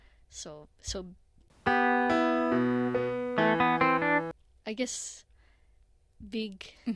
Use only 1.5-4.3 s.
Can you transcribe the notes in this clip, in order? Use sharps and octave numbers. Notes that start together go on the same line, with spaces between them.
B3 G4
E4
B2
B3
E3 A3
B3
E3 C4
D4